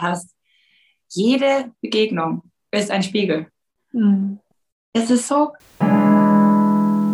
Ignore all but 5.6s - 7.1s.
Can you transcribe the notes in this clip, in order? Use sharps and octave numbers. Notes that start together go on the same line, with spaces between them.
E3 G#3 D4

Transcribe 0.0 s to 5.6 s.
hast. Jede Begegnung ist ein Spiegel. Mhm. Es ist so,